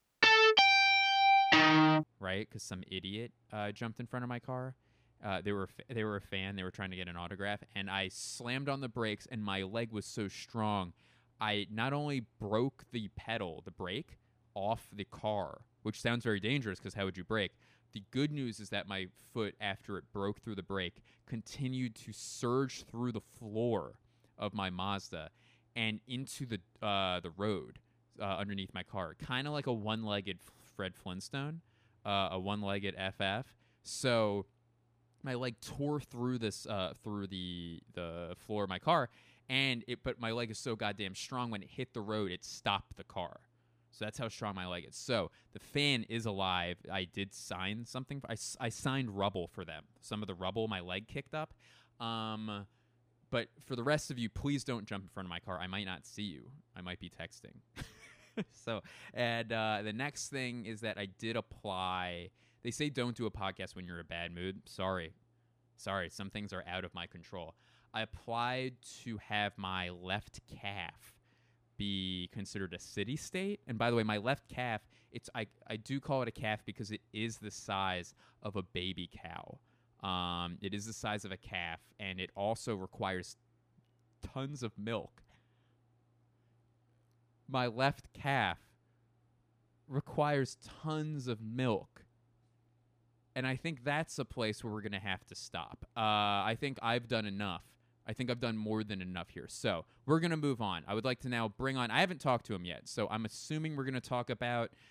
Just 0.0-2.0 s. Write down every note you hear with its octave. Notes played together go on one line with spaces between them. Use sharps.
A4
G5
D#3